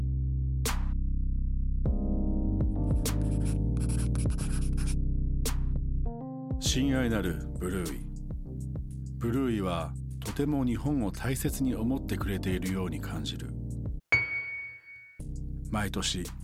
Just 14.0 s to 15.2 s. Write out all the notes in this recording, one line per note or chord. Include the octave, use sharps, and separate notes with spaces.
C#7